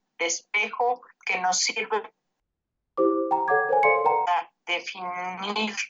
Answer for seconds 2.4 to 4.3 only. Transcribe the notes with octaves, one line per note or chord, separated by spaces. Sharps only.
E4 G4 C5 D6
G5 A#5
A4 C#5 F#5 G5 D6 G#6
A#4 C5 C#5 G#5
A4 D5 F5 C6 C#7
A#4 B4 F#5 G5 A#5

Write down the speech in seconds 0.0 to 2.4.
de espejo que nos sirve